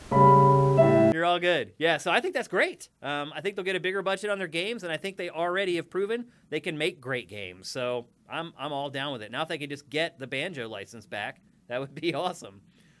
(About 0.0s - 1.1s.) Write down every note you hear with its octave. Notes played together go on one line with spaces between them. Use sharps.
C#3 G3 B5
A2 G3 E5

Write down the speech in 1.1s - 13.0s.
You're all good. Yeah, so I think that's great. Um, I think they'll get a bigger budget on their games, and I think they already have proven they can make great games. So I'm I'm all down with it. Now, if they could just get the banjo license back, that would be awesome.